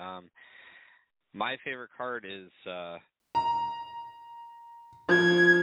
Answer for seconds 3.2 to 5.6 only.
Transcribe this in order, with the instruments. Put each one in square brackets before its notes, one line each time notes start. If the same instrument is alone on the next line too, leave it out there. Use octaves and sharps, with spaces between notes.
[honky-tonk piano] A#5
[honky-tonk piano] F3 [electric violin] G#6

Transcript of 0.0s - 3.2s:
Um, my favorite card is uh,